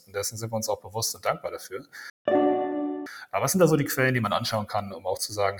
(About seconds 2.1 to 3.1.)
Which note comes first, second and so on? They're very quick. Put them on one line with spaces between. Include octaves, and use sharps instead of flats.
D5 F#4 D4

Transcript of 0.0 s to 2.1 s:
Und dessen sind wir uns auch bewusst und dankbar dafür.